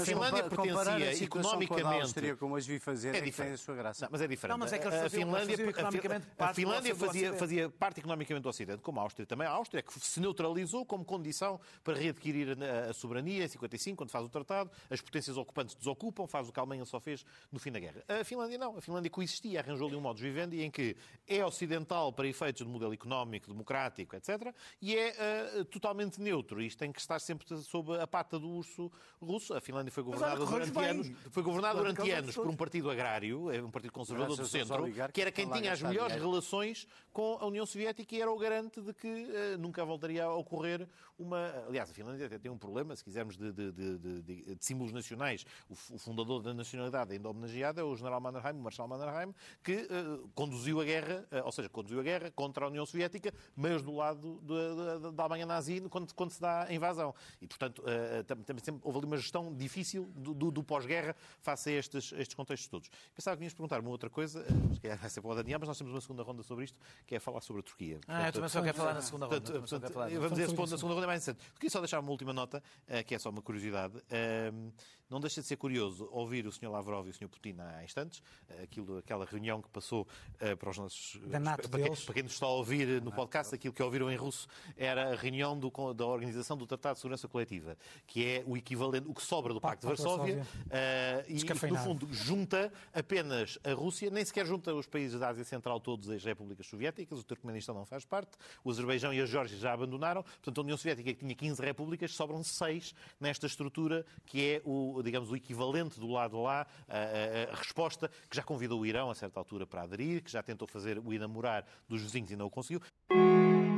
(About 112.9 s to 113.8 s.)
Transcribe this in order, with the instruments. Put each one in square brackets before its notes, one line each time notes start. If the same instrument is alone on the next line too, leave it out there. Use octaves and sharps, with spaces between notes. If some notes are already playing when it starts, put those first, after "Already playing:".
[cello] E3 G#3 [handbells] F#4